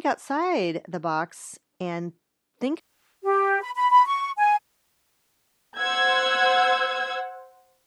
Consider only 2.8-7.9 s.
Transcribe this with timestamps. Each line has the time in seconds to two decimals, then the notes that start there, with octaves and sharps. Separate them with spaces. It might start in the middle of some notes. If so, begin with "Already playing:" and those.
3.23 G4
3.62 B5
3.76 B5
3.90 B5
4.07 C#6
4.38 G#5
5.79 C5 F#5 E6 G#6